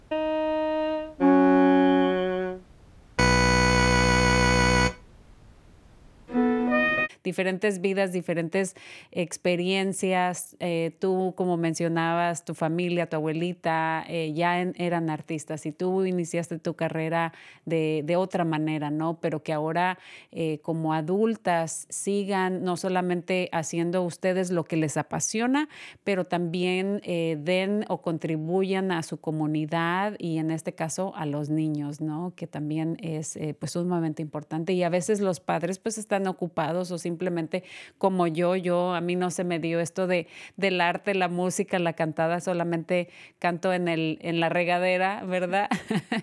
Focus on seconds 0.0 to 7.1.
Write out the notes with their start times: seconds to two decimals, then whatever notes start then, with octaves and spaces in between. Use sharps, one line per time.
0.12 D#4
1.21 F#3 C#4
3.18 B1 B4 C#7
6.30 B3 A4
6.71 D#5